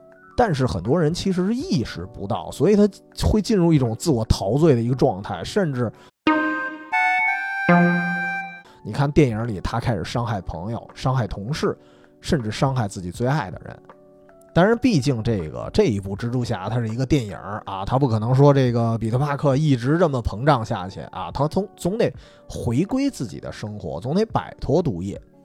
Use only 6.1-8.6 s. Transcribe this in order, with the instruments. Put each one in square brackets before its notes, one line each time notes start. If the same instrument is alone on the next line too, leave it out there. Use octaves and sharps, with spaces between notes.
[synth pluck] D#4 [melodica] C5
[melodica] F#5 A5
G5
[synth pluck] F3